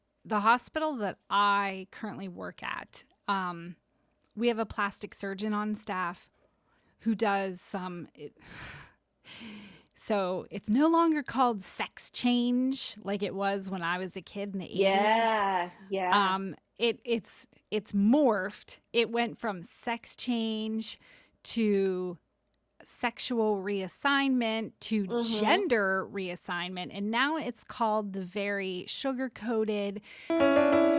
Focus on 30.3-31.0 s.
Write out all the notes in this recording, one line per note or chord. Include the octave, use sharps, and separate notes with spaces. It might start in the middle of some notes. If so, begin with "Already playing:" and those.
Already playing: E4
C#4
D4
E4